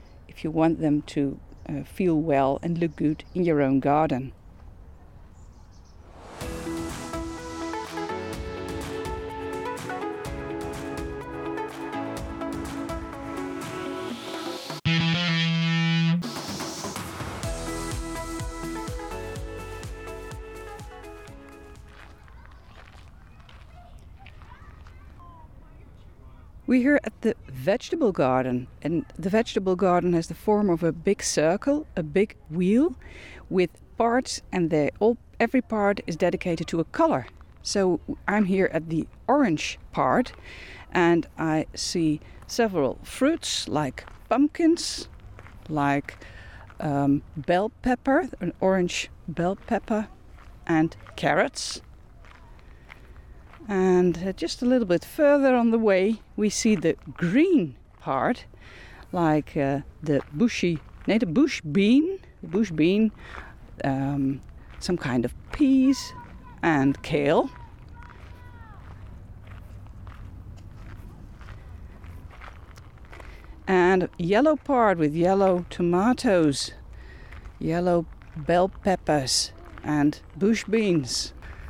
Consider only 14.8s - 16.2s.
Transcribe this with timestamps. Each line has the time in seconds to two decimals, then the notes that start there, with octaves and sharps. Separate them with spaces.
14.86 E3
15.00 E3
15.14 F3
15.28 E3